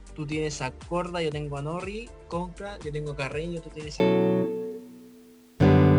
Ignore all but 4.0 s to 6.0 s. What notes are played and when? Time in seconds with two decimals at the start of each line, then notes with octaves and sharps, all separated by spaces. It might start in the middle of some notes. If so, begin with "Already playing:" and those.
Already playing: B2 F#3 C#4 E4 A4
5.60 F#2 D3 G3 B3